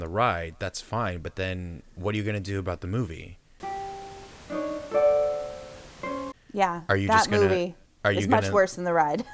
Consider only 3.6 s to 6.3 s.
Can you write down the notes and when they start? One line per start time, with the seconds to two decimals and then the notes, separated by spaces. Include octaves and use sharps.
3.63 G4
4.50 D4 D#4 C#5
4.91 A4 C5 D5 F#5
6.03 C#4 C5